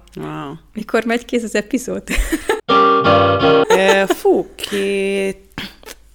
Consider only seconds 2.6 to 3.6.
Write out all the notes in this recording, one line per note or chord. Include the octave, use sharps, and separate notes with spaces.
G3 C#4 G4 A#4 F5
G2 D#3 G3 C#4 F4
D#3 G3 C#4 F4